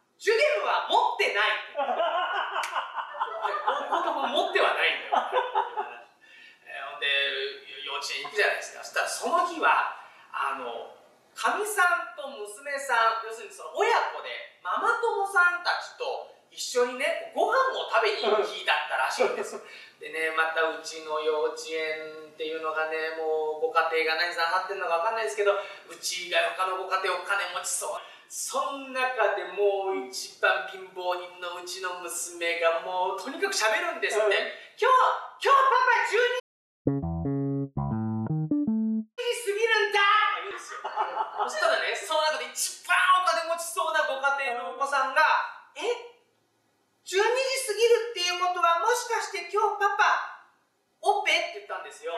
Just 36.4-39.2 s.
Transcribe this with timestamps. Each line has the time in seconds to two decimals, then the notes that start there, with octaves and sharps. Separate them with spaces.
36.87 C#3
37.02 E2
37.25 C#3
37.77 C#2
37.91 A2
38.30 D#3
38.51 D4
38.67 A3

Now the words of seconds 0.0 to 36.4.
「ジュゲムは持ってない」高校党も持ってはないんだよ行くじゃないですか。そしたらその日はあのかみさんと娘さん要するにその親子でママ友さんたちと一緒にねご飯を食べに行く日だったらしいんですでねまたうちの幼稚園っていうのがねもうご家庭が何さん張ってるのか分かんないですけどうち以外他のご家庭お金持ちそうその中でもう一番貧乏人のうちの娘がもうとにかく喋るんですって、うん、今日今日パパ12